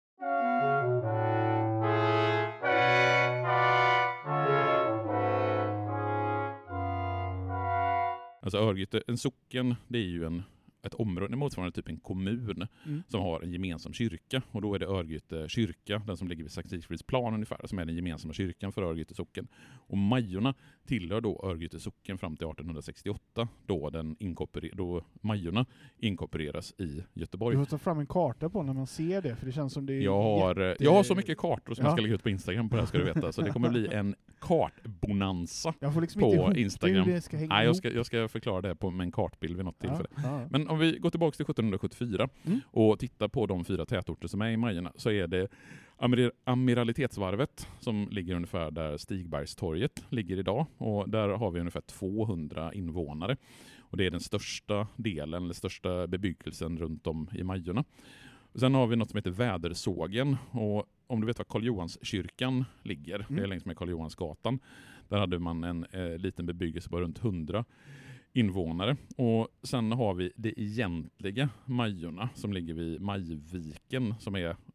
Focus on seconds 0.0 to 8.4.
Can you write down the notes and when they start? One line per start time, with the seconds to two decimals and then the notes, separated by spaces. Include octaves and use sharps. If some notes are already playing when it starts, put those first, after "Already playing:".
0.20 C#4 F#4 C#5 F5
0.40 B3
0.60 C#3
0.80 B2
1.00 A2 D4 F#4 A4
1.82 A3 F4 G#4
2.62 B2 C#4 F#4 B4 D5 F#5
2.71 A2
2.79 B2
3.44 F4 B4 D5 F#5
4.24 D3 G#3 C#4 F4 A4 C#5
4.45 C#3
4.59 C#3
4.64 B2
4.86 A2
5.00 A2
5.05 G#2 A3 C#4 F#4 B4
5.86 C#4 F4 G#4
6.66 F#2 B3 F4 B4 F5
7.48 F#4 B4 F5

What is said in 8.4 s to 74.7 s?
Alltså Örgryte, en socken, det är ju en, ett område, det motsvarar typ en kommun Mm. som har en gemensam kyrka. Och då är det Örgryte kyrka, den som ligger vid Sankt Sigfridsplan ungefär, som är den gemensamma kyrkan för Örgryte socken. Och Majorna tillhör då Örgryte socken fram till 1868, då, den inkorporer- då Majorna inkorporeras i Göteborg. Du får ta fram en karta på när man ser det, för det känns som det är Jag har, jätte- jag har så mycket kartor som Ja. jag ska lägga ut på Instagram på det här ska du veta, så det kommer bli en kartbonanza. Jag får liksom på inte ihop Instagram. hur det ska hänga Nej, jag ska, jag ska förklara det på, med en kartbild vid något tillfälle. Ja, ja. Men om vi går tillbaka till 1774 Mm. och tittar på de fyra tätorter som är i Majorna så är det Amir Amiralitetsvarvet som ligger ungefär där Stigbergstorget ligger idag och där har vi ungefär 200 invånare. Och det är den största delen, eller största bebyggelsen runt om i Majorna. Sen har vi något som heter Vädersågen och om du vet var Karl Johanskyrkan ligger, det är Mm. längs med Karl Johansgatan. Där hade man en eh, liten bebyggelse på runt 100 invånare. Och sen har vi det egentliga Majorna som ligger vid Majviken som är